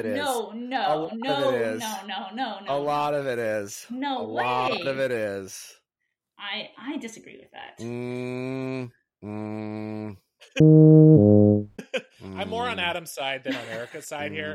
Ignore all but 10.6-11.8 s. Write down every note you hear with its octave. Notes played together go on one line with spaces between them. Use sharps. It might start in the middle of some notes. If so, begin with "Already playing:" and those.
Already playing: D#3
G#2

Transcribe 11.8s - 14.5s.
I'm more on mm. Adam's side than on Erica's side here.